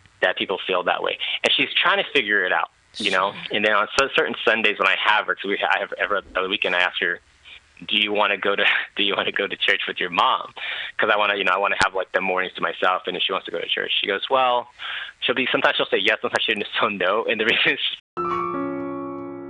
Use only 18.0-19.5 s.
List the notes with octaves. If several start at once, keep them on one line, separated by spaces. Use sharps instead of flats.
F3 E6
D6
C#6
D6
C#4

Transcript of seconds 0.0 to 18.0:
that people feel that way. And she's trying to figure it out, you know. And then on certain Sundays when I have her, because we I have every other weekend, I ask her, do you want to go to do you want to go to church with your mom because i want to you know i want to have like the mornings to myself and if she wants to go to church she goes well she'll be sometimes she'll say yes sometimes she'll just say no and the reason she